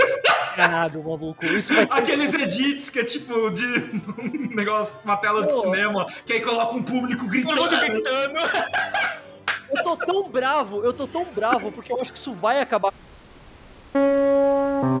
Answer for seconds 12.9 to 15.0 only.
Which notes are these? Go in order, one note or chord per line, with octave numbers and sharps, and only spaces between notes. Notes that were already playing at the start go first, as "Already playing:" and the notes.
C#4
C3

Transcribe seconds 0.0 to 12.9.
Caralho, maluco. Isso vai ter... Aqueles edits que é tipo de um negócio, uma tela de cinema, que aí coloca um público gritando. gritando. Eu tô tão bravo, eu tô tão bravo, porque eu acho que isso vai acabar